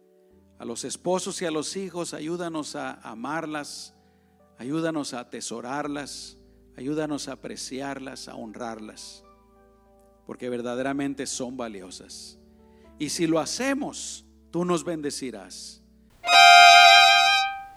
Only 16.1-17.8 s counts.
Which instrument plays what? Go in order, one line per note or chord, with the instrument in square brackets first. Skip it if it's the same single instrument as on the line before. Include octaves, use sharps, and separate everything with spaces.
[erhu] F5 [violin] G5 D#6